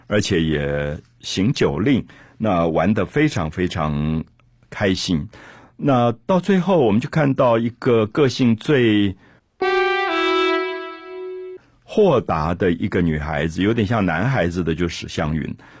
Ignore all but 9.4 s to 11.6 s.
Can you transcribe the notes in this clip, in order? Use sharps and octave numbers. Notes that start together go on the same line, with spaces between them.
F#4 G4
E4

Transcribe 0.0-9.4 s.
而且也行酒令，那玩的非常非常开心。那到最后，我们就看到一个个性最